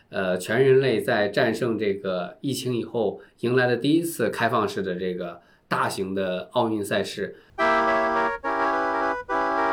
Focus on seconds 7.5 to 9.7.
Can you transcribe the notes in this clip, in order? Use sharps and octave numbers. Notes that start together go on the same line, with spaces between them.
A#3 E4 G4 E5 G5
C#5 E5
A#4 C#5
C#4 E4 G4 A#4 C#5
C#5
B4
A#4
B4
C#4 E4 G4 B4
A#4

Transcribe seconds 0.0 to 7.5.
呃，全人类在战胜这个疫情以后，迎来了第一次开放式的这个大型的奥运赛事。